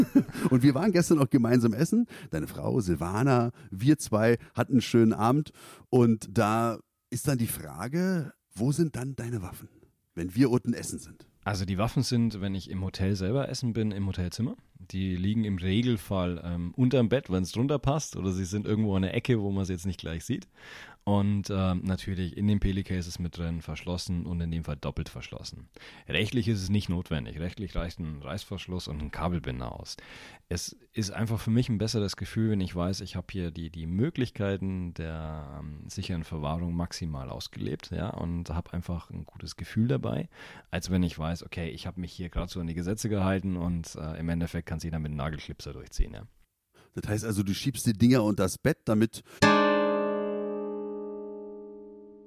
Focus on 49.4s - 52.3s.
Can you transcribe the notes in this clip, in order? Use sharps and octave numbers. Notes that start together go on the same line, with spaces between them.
G#3 D4 D#4 C5 D5 G#5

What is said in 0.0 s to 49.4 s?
und wir waren gestern auch gemeinsam essen. Deine Frau, Silvana, wir zwei hatten einen schönen Abend. Und da ist dann die Frage, wo sind dann deine Waffen? Wenn wir unten essen sind? Also die Waffen sind, wenn ich im Hotel selber essen bin, im Hotelzimmer. Die liegen im Regelfall ähm, unterm Bett, wenn es drunter passt, oder sie sind irgendwo in der Ecke, wo man sie jetzt nicht gleich sieht. Und ähm, natürlich in den Pelicases mit drin, verschlossen und in dem Fall doppelt verschlossen. Rechtlich ist es nicht notwendig. Rechtlich reicht ein Reißverschluss und ein Kabelbinder aus. Es ist einfach für mich ein besseres Gefühl, wenn ich weiß, ich habe hier die, die Möglichkeiten der ähm, sicheren Verwahrung maximal ausgelebt, ja, und habe einfach ein gutes Gefühl dabei, als wenn ich weiß, okay, ich habe mich hier gerade so an die Gesetze gehalten und äh, im Endeffekt kann sich dann mit einem Nagelklipser durchziehen, ja. Das heißt also, du schiebst die Dinger unter das Bett, damit